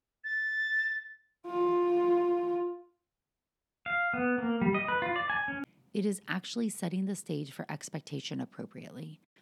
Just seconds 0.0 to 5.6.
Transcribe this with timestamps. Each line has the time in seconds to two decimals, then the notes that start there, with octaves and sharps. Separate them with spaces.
0.24 A6
1.47 F4
3.86 F5
4.14 B3
4.38 A#3
4.61 G3
4.74 D#5
4.88 B4
5.02 F4
5.16 D5
5.30 G#5
5.48 C#4